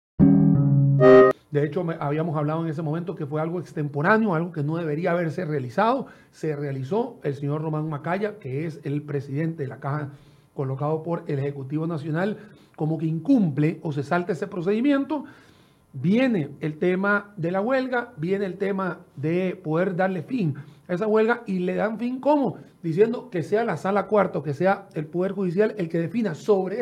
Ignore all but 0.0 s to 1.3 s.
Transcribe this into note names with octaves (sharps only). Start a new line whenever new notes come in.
D#3 G3 C#4
C#3
C4 G4 D#5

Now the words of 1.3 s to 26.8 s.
De hecho, habíamos hablado en ese momento que fue algo extemporáneo, algo que no debería haberse realizado. Se realizó el señor Román Macaya, que es el presidente de la caja colocado por el Ejecutivo Nacional, como que incumple o se salta ese procedimiento. Viene el tema de la huelga, viene el tema de poder darle fin a esa huelga y le dan fin ¿cómo? Diciendo que sea la sala cuarto, que sea el Poder Judicial el que defina sobre